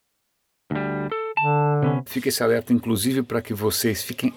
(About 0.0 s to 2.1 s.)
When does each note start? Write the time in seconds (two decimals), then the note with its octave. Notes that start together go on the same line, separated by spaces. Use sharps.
0.71 D2 G3
1.12 A4
1.37 D3 A5
1.82 C3 B3 C#4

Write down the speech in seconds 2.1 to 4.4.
fica esse alerta inclusive para que vocês fiquem